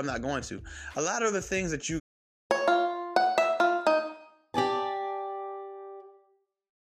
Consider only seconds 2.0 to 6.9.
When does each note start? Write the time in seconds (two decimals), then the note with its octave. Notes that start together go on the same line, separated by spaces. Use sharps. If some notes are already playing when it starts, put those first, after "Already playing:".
2.51 C#5
2.68 F4
3.16 F#5
3.38 E5
3.60 F4
3.87 D#4
4.54 G4 D5 G#5 A5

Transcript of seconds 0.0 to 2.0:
I'm not going to. A lot of the things that you